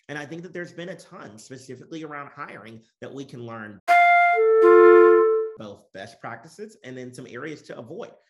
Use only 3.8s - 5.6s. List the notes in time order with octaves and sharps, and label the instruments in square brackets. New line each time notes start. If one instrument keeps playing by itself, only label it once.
[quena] F5
[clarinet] A4
[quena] F4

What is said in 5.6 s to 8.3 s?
both best practices and then some areas to avoid